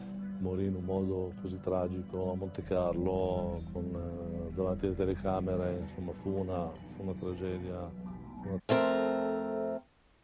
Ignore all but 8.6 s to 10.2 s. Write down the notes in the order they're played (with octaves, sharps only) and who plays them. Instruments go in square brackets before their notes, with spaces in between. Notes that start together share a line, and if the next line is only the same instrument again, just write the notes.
[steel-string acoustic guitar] F2 A3 C4 A#4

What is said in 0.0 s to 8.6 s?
morì in un modo così tragico a Monte Carlo con, eh, davanti alle telecamere, insomma fu una, fu una, tragedia, una